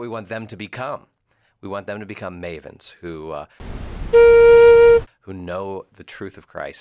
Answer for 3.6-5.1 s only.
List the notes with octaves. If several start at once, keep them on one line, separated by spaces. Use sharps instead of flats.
A#4